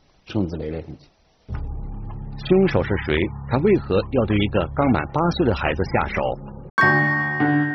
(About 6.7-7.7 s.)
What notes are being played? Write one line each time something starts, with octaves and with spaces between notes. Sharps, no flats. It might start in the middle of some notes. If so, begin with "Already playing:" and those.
D2 C#6 G6 A#6
D3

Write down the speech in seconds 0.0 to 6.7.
绳子类的东西。凶手是谁？他为何要对一个刚满八岁的孩子下手？